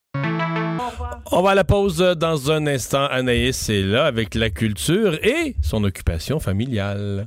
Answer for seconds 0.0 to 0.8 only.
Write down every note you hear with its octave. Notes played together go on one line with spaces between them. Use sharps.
C#3
E3 A3
E4
A3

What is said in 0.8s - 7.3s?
Au revoir. On va à la pause dans un instant. Anaïs est là avec la culture et son occupation familiale.